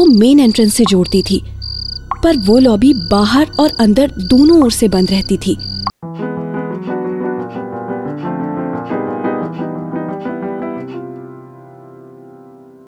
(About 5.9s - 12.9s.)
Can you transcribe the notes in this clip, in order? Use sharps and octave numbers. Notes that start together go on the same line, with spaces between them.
E3
G#3 B3
E3
G#3 B3
F#3
B3 D4 F#4
F#3
B3 D4 F#4
A#2
G3 B3
A#2
G3 B3
D3
F3 A3 C4
D3
F3 A3 C4
A#2
G3 B3 D#4 G#4
A#2
G3 B3 D#4 G#4
E3
G3 B3 D#4
E3
G3 B3 D#4
G3
B3 E4
G3
B3 E4
C3
F4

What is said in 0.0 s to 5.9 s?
मेन एंट्रेंस से जोड़ती थी, पर वो लॉबी बाहर और अंदर दोनों ओर से बंद रहती थी।